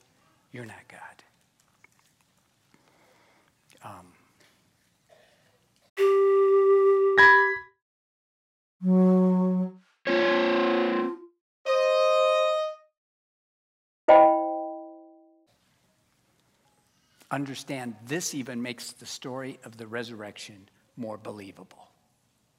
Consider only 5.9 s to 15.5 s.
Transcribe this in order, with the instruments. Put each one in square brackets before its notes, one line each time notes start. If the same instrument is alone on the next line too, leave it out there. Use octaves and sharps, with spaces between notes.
[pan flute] G4
[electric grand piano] B5 G#6 A#6
[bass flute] F#3
[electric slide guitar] A#3 C4 C#5 [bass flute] F4
[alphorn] C5 [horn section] D#5
[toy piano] E4 C5 D#5 E5 G5 B5